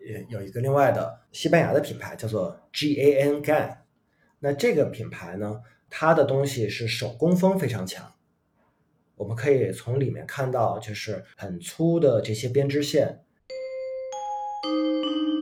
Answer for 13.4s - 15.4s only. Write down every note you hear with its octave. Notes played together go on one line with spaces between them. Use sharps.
C5
G#5
D#4 C5 D6
D4 D#4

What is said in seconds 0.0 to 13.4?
有一个另外的西班牙的品牌叫做 G A N Gan，那这个品牌呢，它的东西是手工风非常强，我们可以从里面看到就是很粗的这些编织线，